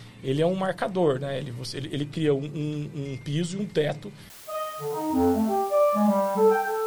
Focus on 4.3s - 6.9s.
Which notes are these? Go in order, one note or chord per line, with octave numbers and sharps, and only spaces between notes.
D#5
D3
D#4
F2
A3
G4
D5
G#3
G3
A4
G5
A4